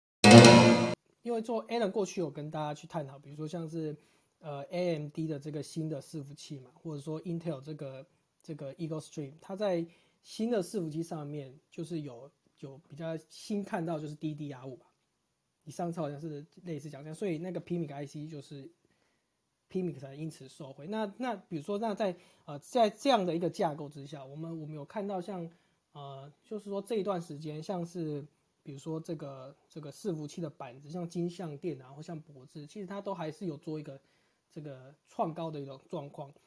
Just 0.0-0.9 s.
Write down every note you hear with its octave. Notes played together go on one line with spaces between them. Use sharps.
G#2
A#2
G2
F2